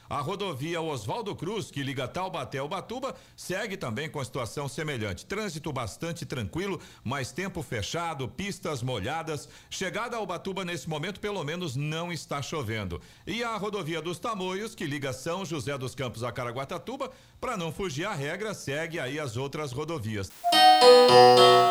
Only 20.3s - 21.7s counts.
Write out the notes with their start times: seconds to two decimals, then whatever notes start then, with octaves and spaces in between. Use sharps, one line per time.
20.44 F5
20.53 D#4 F#5
20.81 B3 G5
21.09 B2 F#5
21.37 F#3 F5